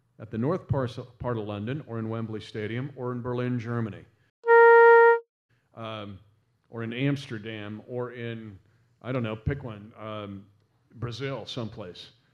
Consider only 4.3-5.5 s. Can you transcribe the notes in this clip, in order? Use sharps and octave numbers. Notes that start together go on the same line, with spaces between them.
A#4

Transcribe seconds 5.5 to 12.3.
um, or in Amsterdam, or in I don't know, pick one, um, Brazil, someplace.